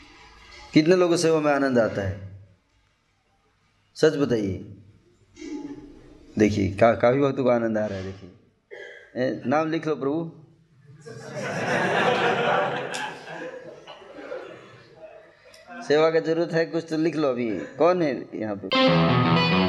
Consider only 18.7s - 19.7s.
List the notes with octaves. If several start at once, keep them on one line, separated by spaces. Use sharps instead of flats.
C4 C5
E2
B2
E2
B4
F#2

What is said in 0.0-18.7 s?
कितने लोगों को सेवा में आनंद आता है? सच बताइए। देखिए, का, काफ़ी भक्तों को आनंद आ रहा है, देखिए। नाम लिख लो प्रभु। सेवा का ज़रूरत है, कुछ तो लिख लो अभी। कौन है यहाँ पे?